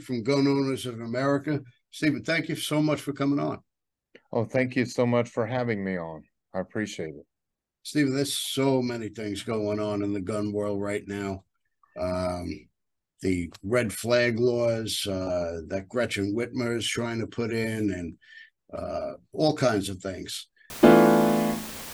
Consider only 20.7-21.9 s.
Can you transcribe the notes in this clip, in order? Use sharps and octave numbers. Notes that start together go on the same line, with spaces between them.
E3 A3 B3 D4 F4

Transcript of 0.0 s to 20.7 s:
from Gun Owners of America. Stephen, thank you so much for coming on. Oh, thank you so much for having me on. I appreciate it. Stephen, there's so many things going on in the gun world right now. Um, the red flag laws uh, that Gretchen Whitmer is trying to put in, and uh, all kinds of things.